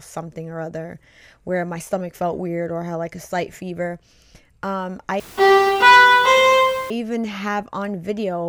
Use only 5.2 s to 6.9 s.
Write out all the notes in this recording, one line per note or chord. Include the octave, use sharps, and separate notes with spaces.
G4
B4
C5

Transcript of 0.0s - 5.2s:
something or other where my stomach felt weird or had like a slight fever. Um, I